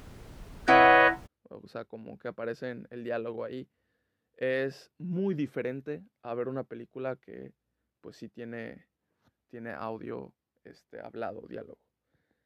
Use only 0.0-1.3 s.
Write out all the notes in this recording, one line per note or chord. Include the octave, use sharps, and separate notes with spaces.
C3 E4 B4 C#5 D#5 F#5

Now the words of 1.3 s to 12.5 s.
O sea, como que aparece el diálogo ahí. Es muy diferente a ver una película que pues sí tiene, tiene audio este, hablado, diálogo.